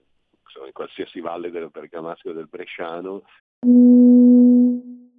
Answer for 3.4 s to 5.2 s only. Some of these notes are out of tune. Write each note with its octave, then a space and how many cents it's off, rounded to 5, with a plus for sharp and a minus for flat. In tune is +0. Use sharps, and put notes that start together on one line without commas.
B3 -10